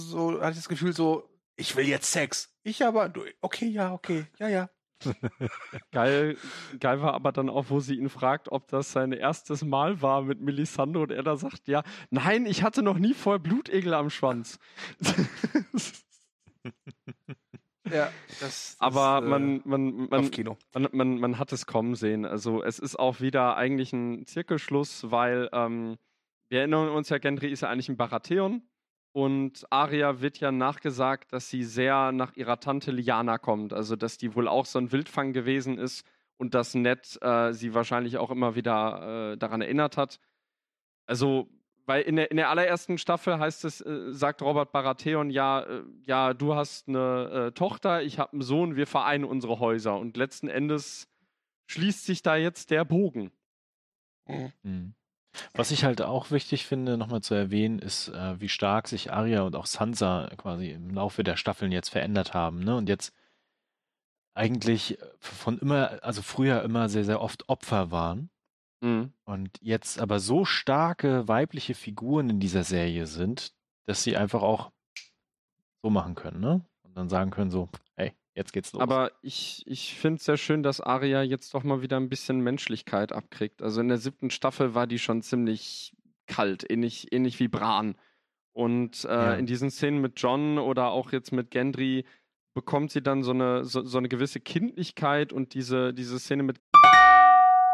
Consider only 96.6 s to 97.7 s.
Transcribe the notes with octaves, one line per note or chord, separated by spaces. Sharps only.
D6
F#5
A#6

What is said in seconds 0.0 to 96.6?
so, hatte ich das Gefühl so, ich will jetzt Sex. Ich aber, du, okay, ja, okay, ja, ja. geil, geil war aber dann auch, wo sie ihn fragt, ob das sein erstes Mal war mit Melisandre und er da sagt, ja, nein, ich hatte noch nie vorher Blutegel am Schwanz. Ja, das, Aber das, man, man, man, man, man, man hat es kommen sehen. Also es ist auch wieder eigentlich ein Zirkelschluss, weil ähm, wir erinnern uns ja, Gendry ist ja eigentlich ein Baratheon und Arya wird ja nachgesagt, dass sie sehr nach ihrer Tante Liana kommt. Also dass die wohl auch so ein Wildfang gewesen ist und dass Ned äh, sie wahrscheinlich auch immer wieder äh, daran erinnert hat. Also weil in der, in der allerersten Staffel heißt es, äh, sagt Robert Baratheon, ja, äh, ja, du hast eine äh, Tochter, ich habe einen Sohn, wir vereinen unsere Häuser. Und letzten Endes schließt sich da jetzt der Bogen. Mhm. Was ich halt auch wichtig finde, nochmal zu erwähnen, ist, äh, wie stark sich Arya und auch Sansa quasi im Laufe der Staffeln jetzt verändert haben. Ne? Und jetzt eigentlich von immer, also früher immer sehr, sehr oft Opfer waren Mhm. Und jetzt aber so starke weibliche Figuren in dieser Serie sind, dass sie einfach auch so machen können, ne? Und dann sagen können so, hey, jetzt geht's los. Aber ich, ich finde es sehr schön, dass Arya jetzt doch mal wieder ein bisschen Menschlichkeit abkriegt. Also in der siebten Staffel war die schon ziemlich kalt, ähnlich, ähnlich wie Bran. Und äh, ja. in diesen Szenen mit John oder auch jetzt mit Gendry, bekommt sie dann so eine, so, so eine gewisse Kindlichkeit und diese, diese Szene mit